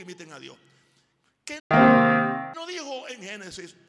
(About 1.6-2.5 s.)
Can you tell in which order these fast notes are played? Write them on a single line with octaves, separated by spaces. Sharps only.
D#3 A#3 C4 C3